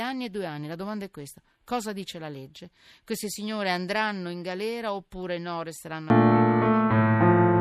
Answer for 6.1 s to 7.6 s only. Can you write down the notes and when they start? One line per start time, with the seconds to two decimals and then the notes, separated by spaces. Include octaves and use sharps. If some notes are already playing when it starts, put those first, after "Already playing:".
Already playing: A#2 A3 D4
6.32 A4
6.62 A3
6.90 A2
7.21 F3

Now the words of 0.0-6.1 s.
anni e due anni. La domanda è questa. Cosa dice la legge? Queste signore andranno in galera oppure no, resteranno